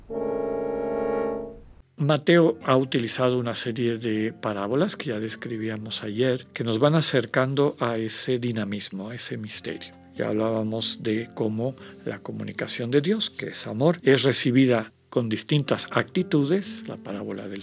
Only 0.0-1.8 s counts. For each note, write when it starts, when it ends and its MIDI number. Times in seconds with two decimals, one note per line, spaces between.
0.11 1.62 38
0.11 1.62 56
0.11 1.62 57
0.11 1.62 61
0.11 1.62 69
0.11 1.62 70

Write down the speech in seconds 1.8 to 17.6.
Mateo ha utilizado una serie de parábolas que ya describíamos ayer, que nos van acercando a ese dinamismo, a ese misterio. Hablábamos de cómo la comunicación de Dios, que es amor, es recibida con distintas actitudes, la parábola del